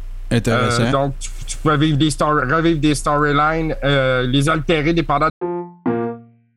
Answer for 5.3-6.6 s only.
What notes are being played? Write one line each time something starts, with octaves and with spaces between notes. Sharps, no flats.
F3
A#2 A#3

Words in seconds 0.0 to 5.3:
Intéressant. Euh, donc, tu, tu pouvais vivre des story- revivre des storylines, euh, les altérer dépendant